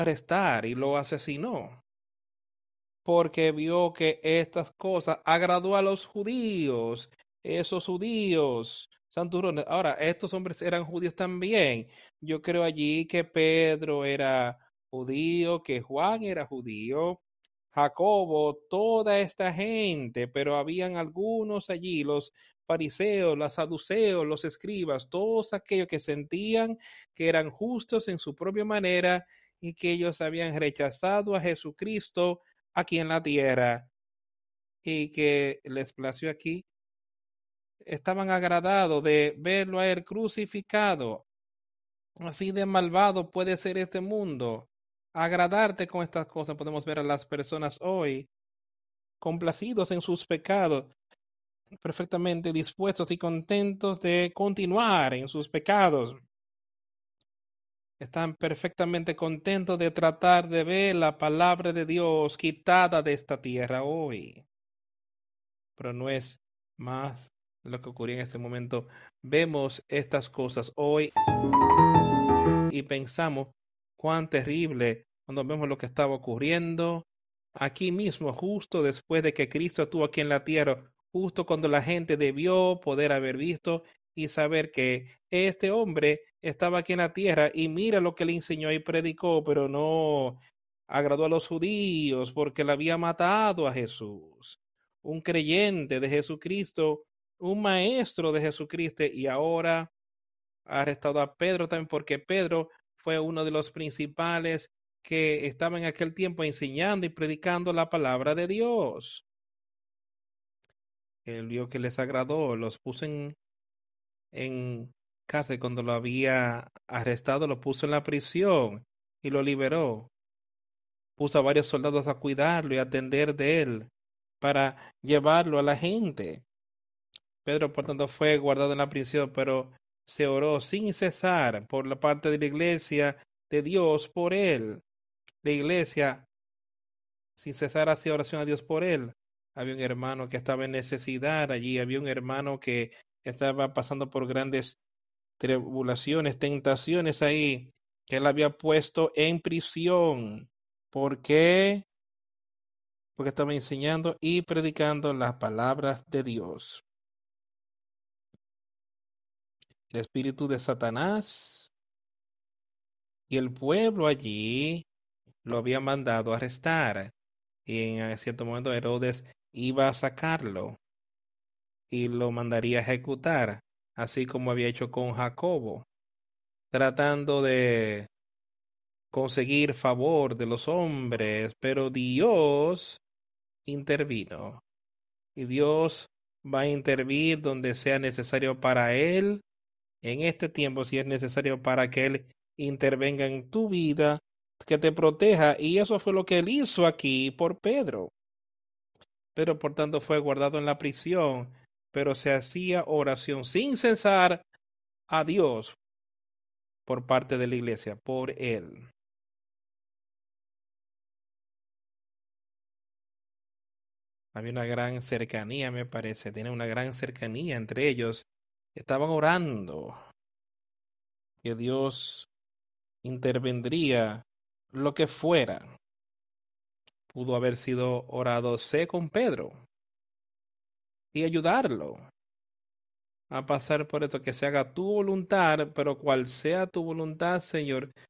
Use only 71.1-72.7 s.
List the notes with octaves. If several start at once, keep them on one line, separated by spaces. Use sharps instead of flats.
A5
E1 G#5
C#3
B5
E2 A#5
B5
E3 A#5
E1 A5
C#3
E2
E3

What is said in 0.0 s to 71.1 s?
arrestar y lo asesinó, porque vio que estas cosas agradó a los judíos, esos judíos, santurones. Ahora, estos hombres eran judíos también. Yo creo allí que Pedro era judío, que Juan era judío, Jacobo, toda esta gente, pero habían algunos allí, los fariseos, los saduceos, los escribas, todos aquellos que sentían que eran justos en su propia manera y que ellos habían rechazado a Jesucristo aquí en la tierra y que les plació aquí, estaban agradados de verlo a él crucificado. Así de malvado puede ser este mundo. Agradarte con estas cosas podemos ver a las personas hoy complacidos en sus pecados, perfectamente dispuestos y contentos de continuar en sus pecados. Están perfectamente contentos de tratar de ver la palabra de Dios quitada de esta tierra hoy. Pero no es más lo que ocurría en este momento. Vemos estas cosas hoy